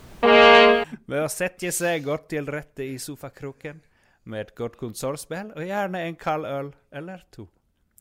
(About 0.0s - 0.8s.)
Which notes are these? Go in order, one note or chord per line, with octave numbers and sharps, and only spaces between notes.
G#3 A#3